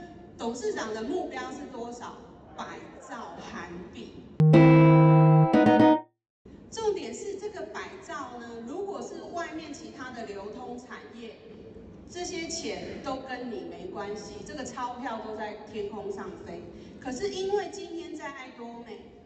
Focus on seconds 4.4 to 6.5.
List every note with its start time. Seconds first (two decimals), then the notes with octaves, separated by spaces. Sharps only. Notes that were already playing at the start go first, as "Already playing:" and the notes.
Already playing: D#3
4.53 C4 E4
5.53 B3 D#4
5.66 B3 D#4
5.79 B3 D#4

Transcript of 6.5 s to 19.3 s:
重点是这个百兆呢，如果是外面其他的流通产业，这些钱都跟你没关系，这个钞票都在天空上飞。可是因为今天在爱多美，